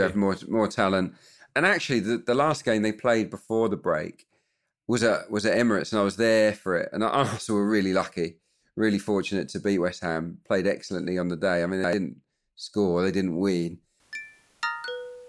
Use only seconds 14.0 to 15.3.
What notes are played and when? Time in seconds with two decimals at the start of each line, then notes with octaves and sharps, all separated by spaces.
14.13 A6 D7
14.63 A#5 D#6 F6 A6 A#6
14.84 B4 F#6